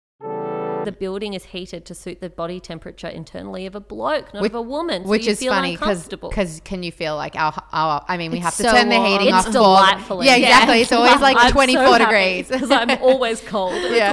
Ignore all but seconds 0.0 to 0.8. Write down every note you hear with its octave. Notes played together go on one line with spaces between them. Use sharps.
C#3 E3 G3 B3 A4